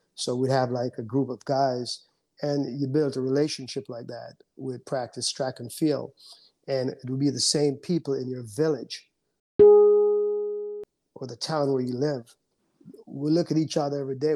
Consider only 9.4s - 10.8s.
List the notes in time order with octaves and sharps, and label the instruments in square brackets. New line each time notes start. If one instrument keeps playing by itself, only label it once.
[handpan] G#4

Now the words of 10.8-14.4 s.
or the town where you live. We look at each other every day.